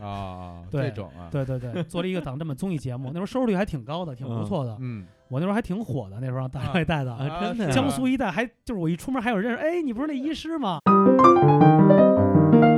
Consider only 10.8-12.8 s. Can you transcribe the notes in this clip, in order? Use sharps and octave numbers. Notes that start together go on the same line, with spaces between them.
G3 D#6
C4
C6
F4 D6
G5
D3
G#5
D#3 G5
G3
D5
C4 D#5
G2
D#3
A#3
F5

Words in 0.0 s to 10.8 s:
啊，对这种啊，对对对，做了一个档这么综艺节目，那时候收视率还挺高的，挺不错的。嗯，我那时候还挺火的，那时候让大卫带的。啊，真的呀江苏一带还就是我一出门还有认识，哎，你不是那医师吗？